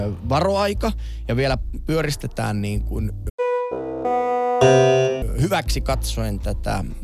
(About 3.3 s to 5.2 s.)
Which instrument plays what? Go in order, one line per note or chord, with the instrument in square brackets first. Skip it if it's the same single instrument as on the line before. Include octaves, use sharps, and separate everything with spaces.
[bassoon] B4
C2
B3
[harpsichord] C3